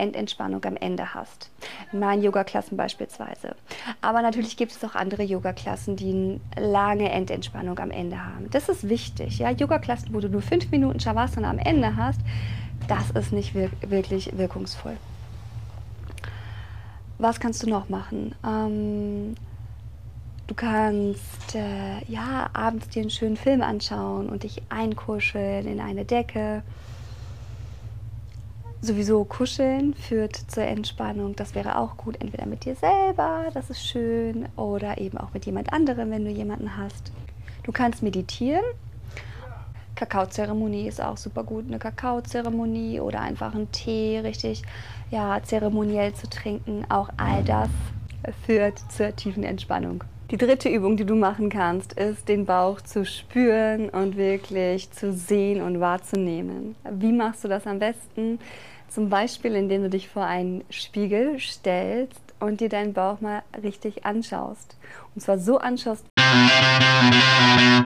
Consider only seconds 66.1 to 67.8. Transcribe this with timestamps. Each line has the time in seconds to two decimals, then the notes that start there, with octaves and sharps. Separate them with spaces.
66.18 C3
66.32 B2
66.47 C3
66.62 C3
66.80 C3
67.00 B2
67.12 B2
67.20 C3
67.39 B2
67.58 B2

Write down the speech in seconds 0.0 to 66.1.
Endentspannung am Ende hast. In meinen Yoga-Klassen beispielsweise. Aber natürlich gibt es auch andere Yoga-Klassen, die eine lange Endentspannung am Ende haben. Das ist wichtig. Ja? Yoga-Klassen, wo du nur fünf Minuten Shavasana am Ende hast, das ist nicht wir wirklich wirkungsvoll. Was kannst du noch machen? Ähm, du kannst äh, ja abends dir einen schönen Film anschauen und dich einkuscheln in eine Decke. Sowieso kuscheln führt zur Entspannung. Das wäre auch gut, entweder mit dir selber, das ist schön, oder eben auch mit jemand anderem, wenn du jemanden hast. Du kannst meditieren. Kakaozeremonie ist auch super gut. Eine Kakaozeremonie oder einfach einen Tee richtig ja, zeremoniell zu trinken. Auch all das führt zur tiefen Entspannung. Die dritte Übung, die du machen kannst, ist den Bauch zu spüren und wirklich zu sehen und wahrzunehmen. Wie machst du das am besten? Zum Beispiel, indem du dich vor einen Spiegel stellst und dir deinen Bauch mal richtig anschaust. Und zwar so anschaust,